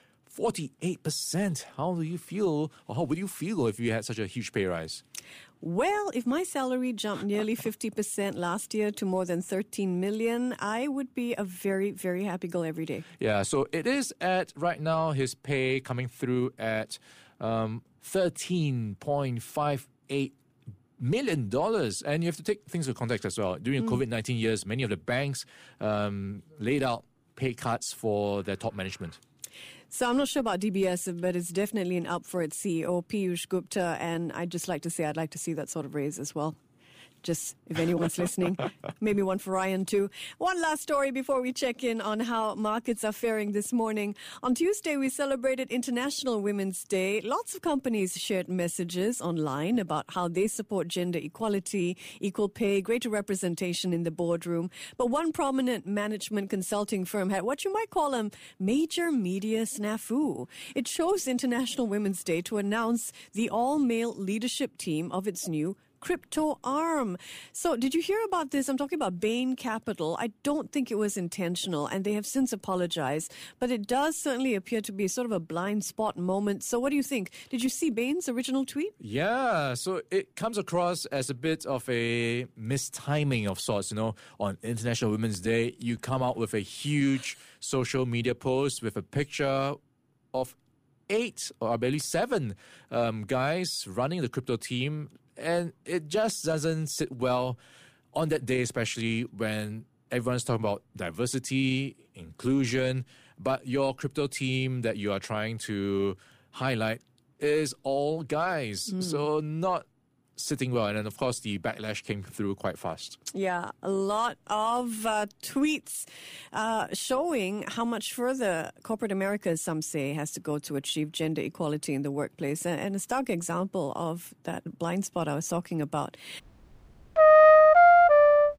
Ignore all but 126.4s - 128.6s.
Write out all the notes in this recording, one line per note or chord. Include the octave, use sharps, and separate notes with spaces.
D#5
F5
D5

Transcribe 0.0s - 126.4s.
48%. How do you feel, or how would you feel if you had such a huge pay rise? Well, if my salary jumped nearly 50% last year to more than 13 million, I would be a very, very happy girl every day. Yeah, so it is at right now his pay coming through at um, 13.58 million dollars. And you have to take things into context as well. During mm. COVID 19 years, many of the banks um, laid out pay cuts for their top management. So I'm not sure about DBS, but it's definitely an up for its CEO, Piyush Gupta, and I'd just like to say I'd like to see that sort of raise as well just if anyone's listening. Maybe one for Ryan too. One last story before we check in on how markets are faring this morning. On Tuesday, we celebrated International Women's Day. Lots of companies shared messages online about how they support gender equality, equal pay, greater representation in the boardroom. But one prominent management consulting firm had what you might call a major media snafu. It chose International Women's Day to announce the all male leadership team of its new crypto arm. So, did you hear about this? I'm talking about Bain Capital. I don't think it was intentional, and they have since apologized, but it does certainly appear to be sort of a blind spot moment. So, what do you think? Did you see Bain's original tweet? Yeah, so it comes across as a bit of a mistiming of sorts. You know, on International Women's Day, you come out with a huge social media post with a picture of eight or I believe seven um, guys running the crypto team and it just doesn't sit well on that day, especially when everyone's talking about diversity, inclusion, but your crypto team that you are trying to highlight is all guys. Mm. So not sitting well. And then, of course, the backlash came through quite fast. Yeah, a lot of uh, tweets uh, showing how much further corporate America, some say, has to go to achieve gender equality in the workplace. And a stark example of that blind spot I was talking about.